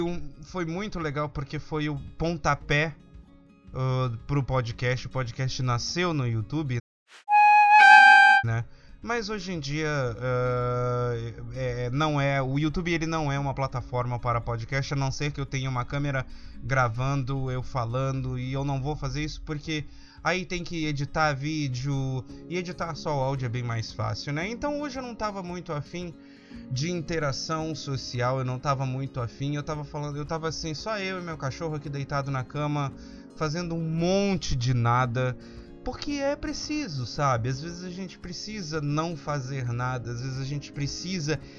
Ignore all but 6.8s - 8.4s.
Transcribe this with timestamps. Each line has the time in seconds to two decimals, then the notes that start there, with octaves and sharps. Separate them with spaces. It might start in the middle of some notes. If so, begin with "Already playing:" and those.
7.29 G#5
7.79 G5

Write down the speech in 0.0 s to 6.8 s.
um, foi muito legal porque foi o pontapé uh, pro podcast. O podcast nasceu no YouTube,